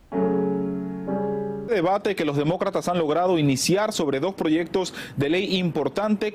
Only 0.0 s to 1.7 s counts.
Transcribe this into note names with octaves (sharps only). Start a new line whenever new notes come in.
C#3 F#3 A3 C#4
C#3 G3 C#4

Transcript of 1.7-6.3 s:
debate que los demócratas han logrado iniciar sobre dos proyectos de ley importante